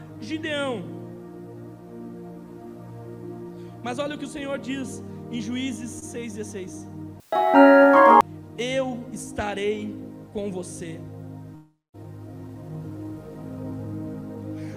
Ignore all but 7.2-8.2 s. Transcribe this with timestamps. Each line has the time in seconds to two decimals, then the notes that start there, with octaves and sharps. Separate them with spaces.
7.32 F#4 E5 G#5
7.54 C#4 C#5 A#5 F6
7.82 D4
7.93 D#4 F5 C6 C#6
8.05 A#3 G#4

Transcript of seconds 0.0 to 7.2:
Gideão? Mas olha o que o Senhor diz em Juízes 6,16: